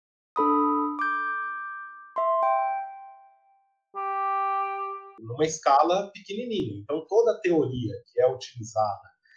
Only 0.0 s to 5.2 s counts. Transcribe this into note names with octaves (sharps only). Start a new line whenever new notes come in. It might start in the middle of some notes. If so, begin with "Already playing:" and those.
D4 A4 B5 D#6
D6 G6
E5 C6
G5
G4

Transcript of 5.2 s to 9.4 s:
numa escala pequenininha. Então, toda a teoria que é utilizada